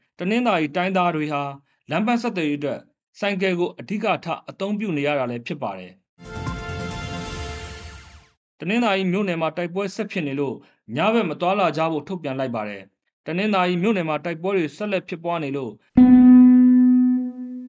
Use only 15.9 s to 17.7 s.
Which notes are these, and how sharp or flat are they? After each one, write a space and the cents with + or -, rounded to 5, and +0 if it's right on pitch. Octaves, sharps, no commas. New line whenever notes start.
B3 +25